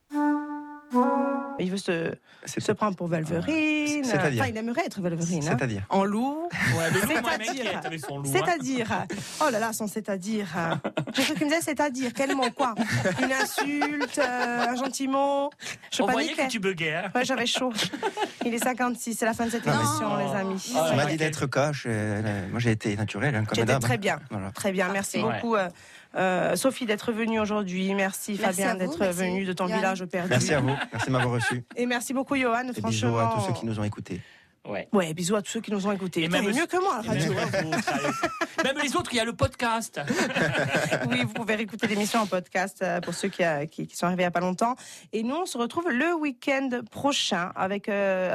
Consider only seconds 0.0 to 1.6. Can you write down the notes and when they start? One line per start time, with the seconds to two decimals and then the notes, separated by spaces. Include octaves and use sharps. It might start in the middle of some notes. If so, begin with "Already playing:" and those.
0.12 D4
0.92 B3
1.03 C#4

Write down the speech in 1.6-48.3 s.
il veut se, se prendre pour Wolverine. C'est-à-dire Enfin, il aimerait être Wolverine. hein. C'est-à-dire En loup. Ouais, le loup, C'est-à-dire. hein. C'est-à-dire. Oh là là, son c'est-à-dire. J'ai cru qu'il me disait c'est-à-dire. Quel mot, quoi? Une insulte, euh, un gentil mot. Je On voyait paniquais. que tu buguais. hein. Ouais, j'avais chaud. Il est 56, c'est la fin de cette émission, les amis. Tu m'as dit d'être euh, moi, j'ai été naturel, hein, comme J'étais d'hab. très bien. Voilà. Très bien, merci beaucoup euh, euh, Sophie d'être venue aujourd'hui. Merci, Merci Fabien d'être venu de ton village perdu. Merci à vous. Merci de m'avoir reçu. Et merci beaucoup Johan, Et franchement. bisous à tous ceux qui nous ont écoutés. Ouais. Ouais, bisous à tous ceux qui nous ont écoutés. Et même mieux que moi, la radio. même les autres, allez. Même les autres, il y a le podcast. oui, vous pouvez réécouter l'émission en podcast euh, pour ceux qui, euh, qui, qui sont arrivés il n'y a pas longtemps. Et nous, on se retrouve le week-end prochain avec, euh,